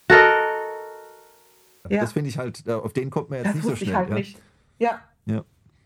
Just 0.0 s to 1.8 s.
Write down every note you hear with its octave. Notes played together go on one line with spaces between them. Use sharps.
F#4 A4 A#4 D#5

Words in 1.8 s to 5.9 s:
Mhm. Ja. Das finde ich halt, äh, auf den kommt man jetzt Das nicht so wusste schnell. ich halt ja. nicht. Ja. Ja.